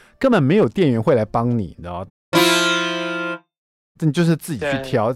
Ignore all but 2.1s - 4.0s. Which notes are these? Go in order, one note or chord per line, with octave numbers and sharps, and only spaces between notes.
F3 E4 F4